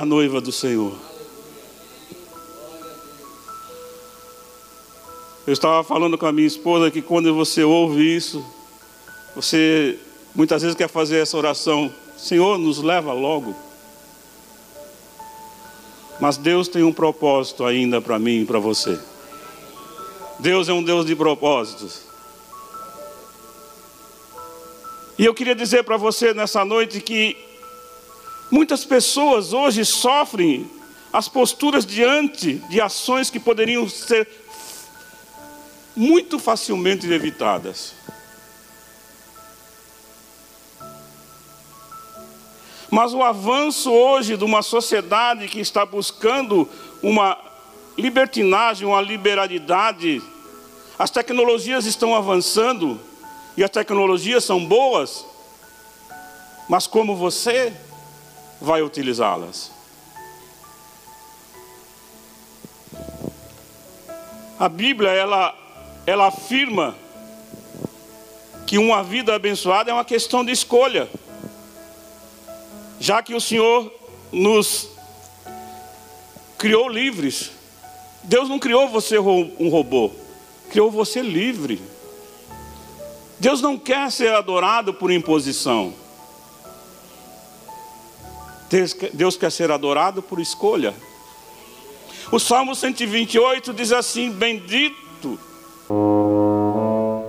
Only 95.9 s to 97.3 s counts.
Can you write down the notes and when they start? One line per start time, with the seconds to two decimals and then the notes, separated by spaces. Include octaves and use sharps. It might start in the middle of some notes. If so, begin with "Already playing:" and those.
Already playing: G#2
96.24 G#2
96.73 A2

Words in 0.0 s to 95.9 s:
noiva do Senhor. Eu estava falando com a minha esposa que quando você ouve isso, você muitas vezes quer fazer essa oração: Senhor, nos leva logo. Mas Deus tem um propósito ainda para mim e para você. Deus é um Deus de propósitos. E eu queria dizer para você nessa noite que muitas pessoas hoje sofrem as posturas diante de ações que poderiam ser muito facilmente evitadas. Mas o avanço hoje de uma sociedade que está buscando uma libertinagem, uma liberalidade, as tecnologias estão avançando e as tecnologias são boas, mas como você vai utilizá-las? A Bíblia, ela ela afirma que uma vida abençoada é uma questão de escolha. Já que o Senhor nos criou livres. Deus não criou você um robô, criou você livre. Deus não quer ser adorado por imposição. Deus quer ser adorado por escolha. O Salmo 128 diz assim: Bendito